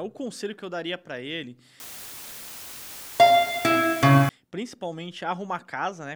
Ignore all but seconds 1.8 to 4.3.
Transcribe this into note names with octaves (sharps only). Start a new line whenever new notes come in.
F5
E4
C#3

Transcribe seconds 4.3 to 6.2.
principalmente arrumar casa, né?